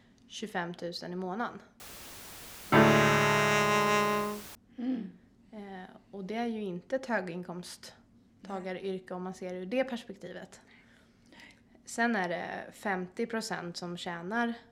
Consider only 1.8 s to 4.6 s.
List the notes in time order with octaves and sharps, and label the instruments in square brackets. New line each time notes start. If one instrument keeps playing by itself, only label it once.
[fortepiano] D2 A2 A3 [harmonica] G#3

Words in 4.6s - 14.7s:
Mm. Eh, och det är ju inte ett höginkomsttagaryrke om man ser det ur det perspektivet. Sen är det 50 procent som tjänar